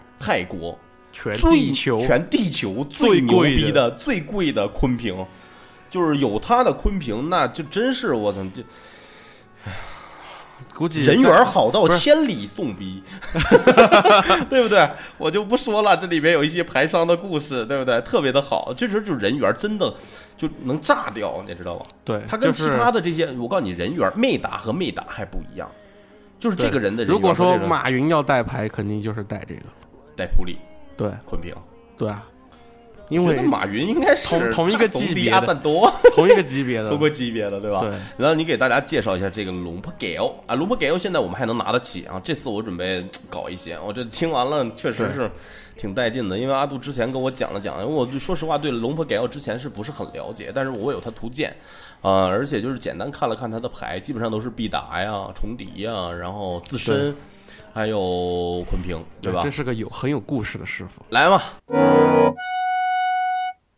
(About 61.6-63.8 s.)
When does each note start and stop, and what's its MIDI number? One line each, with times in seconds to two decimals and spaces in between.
61.71 62.28 42
61.71 62.28 51
61.71 62.28 59
61.71 62.28 61
61.71 62.28 70
61.71 62.28 71
62.38 63.49 78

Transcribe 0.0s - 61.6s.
泰国全球全地球最最牛逼的、最贵的昆平，就是有它的昆平，那就真是我操！这估计人缘好到千里送逼，对不对？我就不说了，这里面有一些排商的故事，对不对？特别的好，这时候就人缘真的就能炸掉，你知道吧？对，他跟其他的这些，我告诉你，人缘媚打和媚打还不一样，就是这个人的人如果说马云要带牌，肯定就是带这个。带普里对昆平，对啊，因为马云应该是同同一个级别的阿赞多，同一个级别的 同。个级别的，对吧？对。然后你给大家介绍一下这个龙婆 Gale 啊，龙婆 Gale 现在我们还能拿得起啊。这次我准备搞一些，我这听完了确实是 挺带劲的，因为阿杜之前跟我讲了讲，因为我对说实话对龙婆 Gale 之前是不是很了解，但是我有他图鉴 啊、而且就是简单看了看他的牌，基本上都是必达呀、重敌呀，然后自身，还有昆平，对吧这？是个有很有故事的师傅，来嘛，